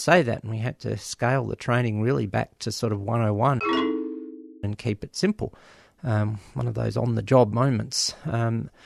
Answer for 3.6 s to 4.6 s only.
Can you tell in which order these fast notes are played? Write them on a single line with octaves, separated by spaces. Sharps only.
G#4 E4 C4 A4 D#4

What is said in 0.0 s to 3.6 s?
say that. And we had to scale the training really back to sort of 101